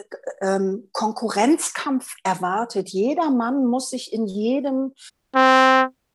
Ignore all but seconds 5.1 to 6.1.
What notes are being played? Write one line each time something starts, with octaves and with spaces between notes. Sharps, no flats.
C4